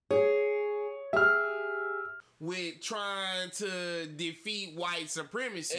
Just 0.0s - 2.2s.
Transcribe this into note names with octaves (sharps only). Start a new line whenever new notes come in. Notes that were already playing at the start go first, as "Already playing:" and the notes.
G#4 C#5
G4 G#4 E5 F6